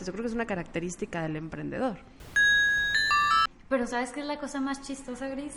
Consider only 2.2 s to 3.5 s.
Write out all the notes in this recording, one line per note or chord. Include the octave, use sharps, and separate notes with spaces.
G#6
A6
D6
E6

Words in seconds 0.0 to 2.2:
Yo creo que es una característica del emprendedor.